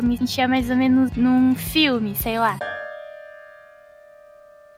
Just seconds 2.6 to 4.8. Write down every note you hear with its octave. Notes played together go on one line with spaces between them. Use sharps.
D5 D#5 F5 G6 G#6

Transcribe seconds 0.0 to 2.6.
Eu me sentia mais ou menos num filme, sei lá.